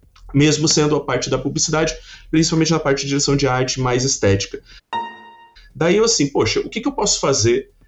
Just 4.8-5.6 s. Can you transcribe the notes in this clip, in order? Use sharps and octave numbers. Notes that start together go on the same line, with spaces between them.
A#5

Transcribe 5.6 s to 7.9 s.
Daí eu assim, poxa, o que, que eu posso fazer